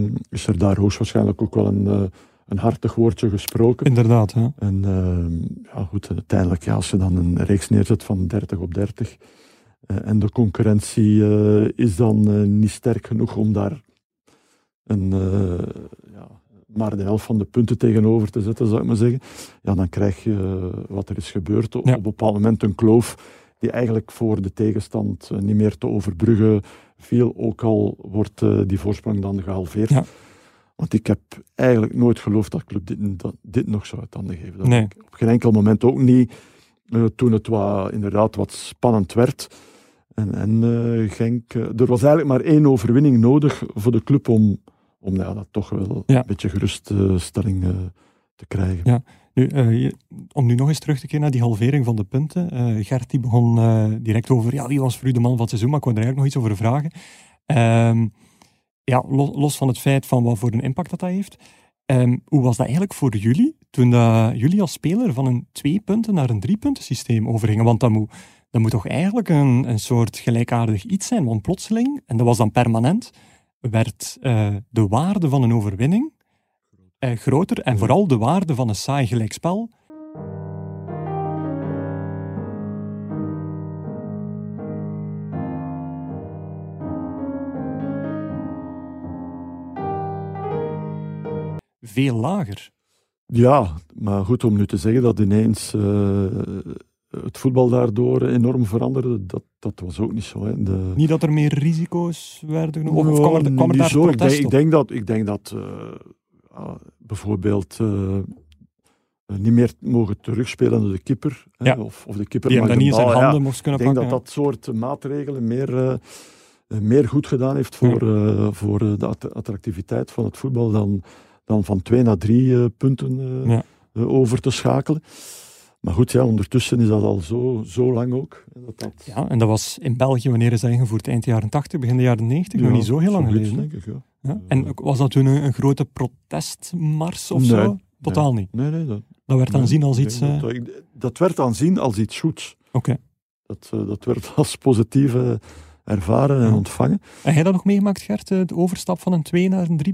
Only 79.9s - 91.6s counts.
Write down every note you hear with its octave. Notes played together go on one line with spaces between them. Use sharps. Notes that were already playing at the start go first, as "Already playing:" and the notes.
Already playing: D#4
G2 D#3
G2 D#3 F4
G4
D#4
D#4
C#4
G2 D#3 C#4
G#2 D#3
G2 D#3 D#4
G#2 D#3
G#2 D#3
F2 D#3 F4
G2 D#3
F2 C#3 D#4
C#4
G#2 D#3 C4
C#4
D#4
F2 C#3
F2 C#3
G2 D#3 G4
G4
G#4
G#2 D#3 A#4
G2 D#3 A#4